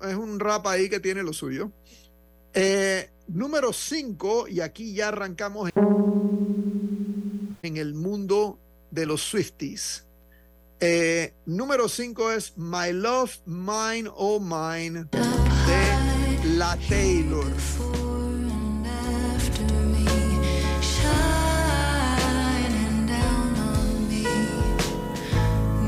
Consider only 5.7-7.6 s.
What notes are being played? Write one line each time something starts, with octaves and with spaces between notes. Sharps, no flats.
G3 G#3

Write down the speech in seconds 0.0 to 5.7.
es un rap ahí que tiene lo suyo. Eh, número 5, y aquí ya arrancamos